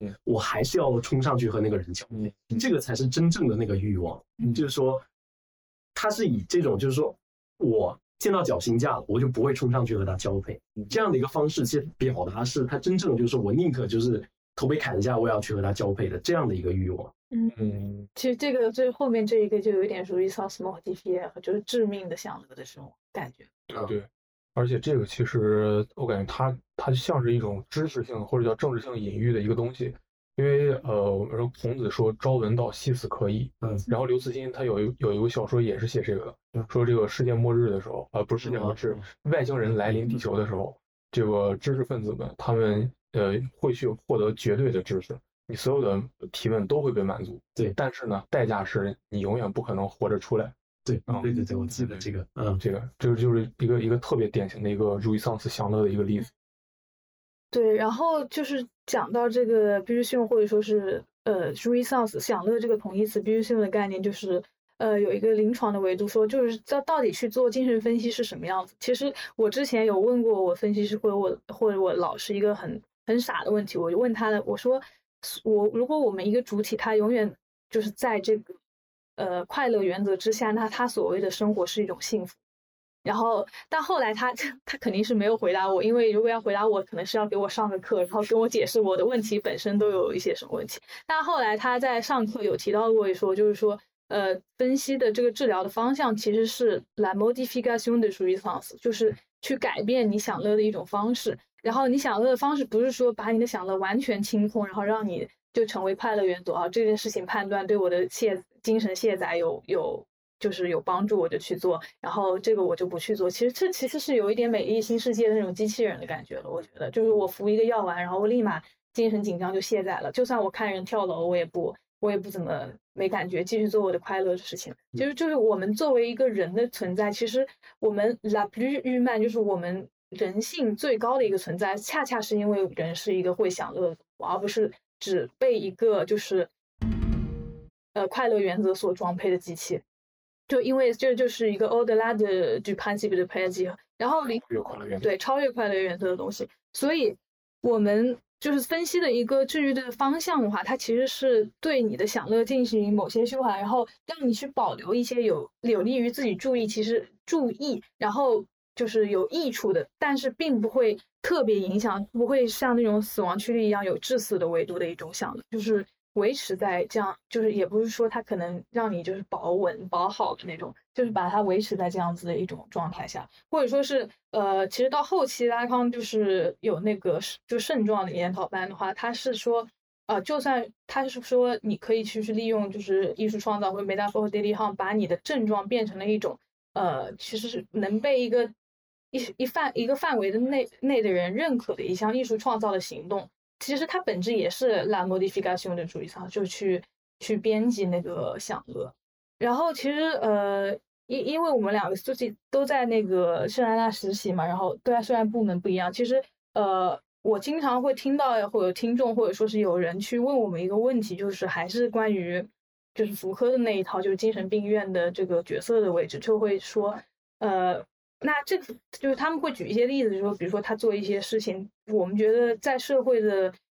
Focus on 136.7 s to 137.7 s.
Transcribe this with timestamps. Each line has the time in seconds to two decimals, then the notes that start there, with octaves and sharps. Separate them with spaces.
136.82 A3
136.92 D#4
137.02 A3
137.12 D#3